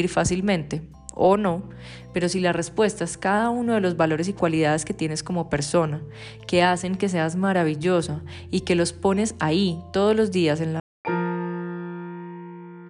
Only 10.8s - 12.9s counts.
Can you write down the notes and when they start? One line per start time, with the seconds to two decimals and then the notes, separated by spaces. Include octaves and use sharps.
11.05 F3 A#4 A5 D7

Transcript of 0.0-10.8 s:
ir fácilmente, o no, pero si la respuesta es cada uno de los valores y cualidades que tienes como persona, que hacen que seas maravillosa y que los pones ahí todos los días en la